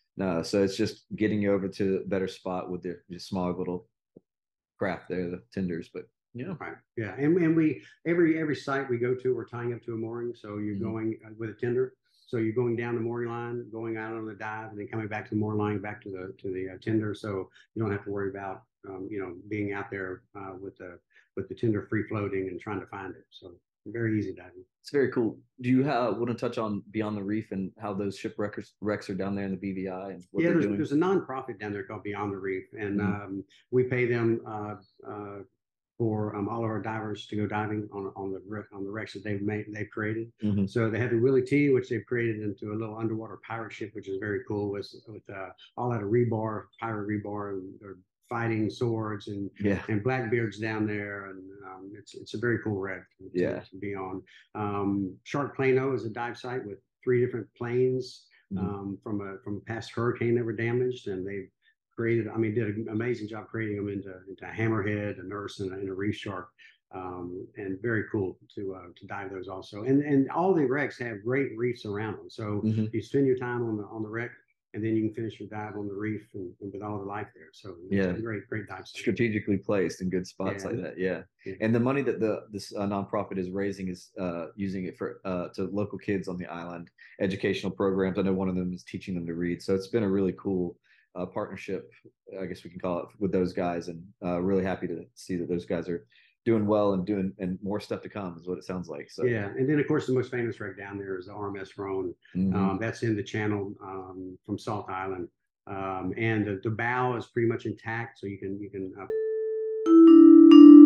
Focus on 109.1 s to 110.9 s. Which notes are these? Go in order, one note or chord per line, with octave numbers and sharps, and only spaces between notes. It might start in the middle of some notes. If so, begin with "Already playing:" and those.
Already playing: A4
E4
D4
D4